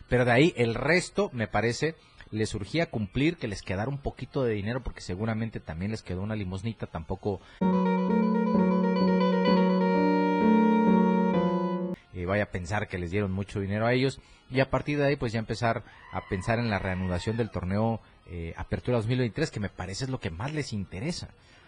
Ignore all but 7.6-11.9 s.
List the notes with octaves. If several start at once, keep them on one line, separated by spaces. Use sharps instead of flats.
F#3 A#4
B4
A#4
B4
A3 A#4
B4
A#4
B4
F#3 A#4
B4
A#4
B4
F#3
A#4
B4
A#4
F#3 B4
A#4
B4
A#4
D4
A3
F#3
F3 B4